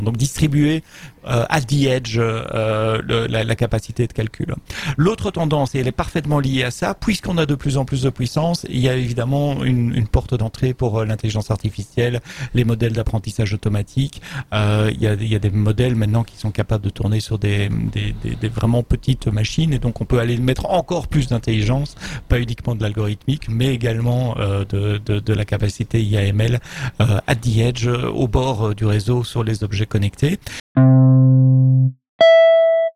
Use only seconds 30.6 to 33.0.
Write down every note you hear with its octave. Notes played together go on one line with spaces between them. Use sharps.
C3
E5